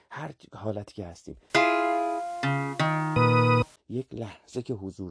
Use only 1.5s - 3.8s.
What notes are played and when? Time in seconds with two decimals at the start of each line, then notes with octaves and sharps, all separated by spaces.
1.55 E4 F4 G#4
2.43 C#3
2.79 D#3
3.16 A#2 B4 D#6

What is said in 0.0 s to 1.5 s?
هر حالتی که هستیم